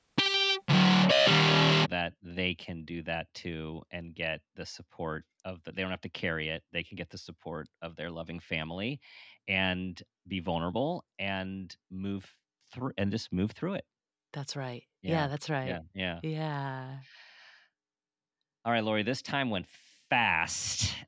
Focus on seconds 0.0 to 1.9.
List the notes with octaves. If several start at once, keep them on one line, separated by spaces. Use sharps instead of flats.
G4
D2 F#3
C#5 D#5
D#2 G3